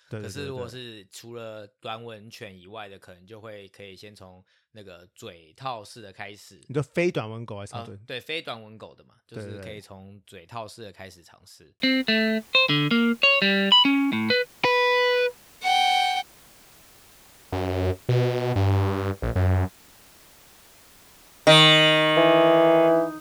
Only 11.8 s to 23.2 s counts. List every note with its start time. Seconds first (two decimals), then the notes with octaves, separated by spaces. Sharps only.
11.83 C4
12.08 A3
12.55 C5
12.69 D3
12.91 A#3
13.23 C#5
13.42 G3
13.72 B5
13.85 C#4
14.13 A2
14.30 B4
14.65 B4
15.63 F#5 G5
17.52 F#2
18.09 B2
18.56 G2
19.22 A#1
19.36 F#2
21.47 D#3
22.17 E3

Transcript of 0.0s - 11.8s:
对对可是如果是除了短吻犬以外的，可能就会可以先从那个嘴套式的开始。你说非短吻狗还是长啊臀？对，非短吻狗的嘛，就是可以从嘴套式的开始尝试。